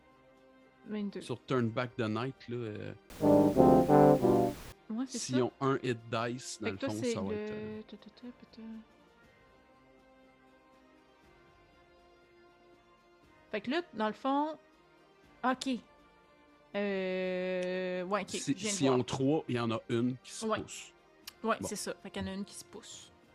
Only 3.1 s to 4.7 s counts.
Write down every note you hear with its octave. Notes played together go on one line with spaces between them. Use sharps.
G#2 D#3 G3 D4
D2 C3 F3 G#3 C4
D3 G3 C4
B2 G3 D4 F4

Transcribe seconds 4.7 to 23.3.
Ouais, s'ils ont un hit dice, dans Fait le fond, c'est ça va le... être. Fait que là, dans le fond... Ok. Euh... Ouais, ok. si- voir. ont trois, il y en a une qui se Ouais. pousse. Ouais, Bon. c'est ça. Fait qu'il y en a une qui se pousse.